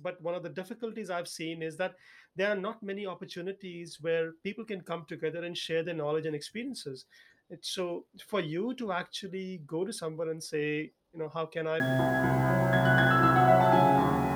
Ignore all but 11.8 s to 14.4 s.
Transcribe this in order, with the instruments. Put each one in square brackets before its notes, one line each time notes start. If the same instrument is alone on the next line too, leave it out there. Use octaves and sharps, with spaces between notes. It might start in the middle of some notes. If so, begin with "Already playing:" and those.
Already playing: [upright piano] C3 G#6
C2
C2
F#3
C3 G#6
F#6
C2 G#6
E6
C2 E6
F#5
F#3 E5
A5
C#3 G#5
D#2